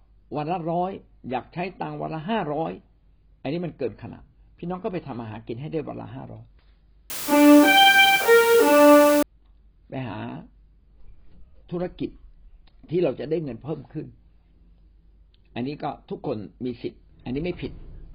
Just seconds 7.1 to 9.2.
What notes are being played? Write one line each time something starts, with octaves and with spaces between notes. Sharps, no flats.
D4
G5
A#4
D4